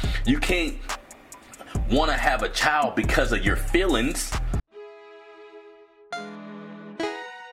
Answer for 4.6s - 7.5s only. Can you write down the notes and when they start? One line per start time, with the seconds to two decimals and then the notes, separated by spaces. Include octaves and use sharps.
4.72 E4 G#4
6.12 E3 G#3 D4 F5
7.00 E4 G#4 B4 F#5 A#5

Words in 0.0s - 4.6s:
You can't want to have a child because of your feelings